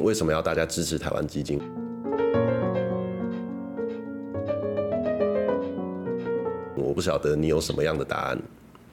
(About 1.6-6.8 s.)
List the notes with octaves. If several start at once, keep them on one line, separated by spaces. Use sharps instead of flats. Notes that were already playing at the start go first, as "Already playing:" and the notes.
Already playing: B2 F3 A4
A#3
C#4 G#4
A4
A#4
A#2 C#5
C5
F#3 C#5
C5
F#3
A#3
C#4
A3 A#4
C#4
G#2 C#5
D5
G#3 C#5
D5
E2 E5
D#5
G#3 D5
C5
F#2 B4
F#3
B2 A#4
A#4
C4 A#4
A4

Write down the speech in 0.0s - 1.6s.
为什么要大家支持台湾基金？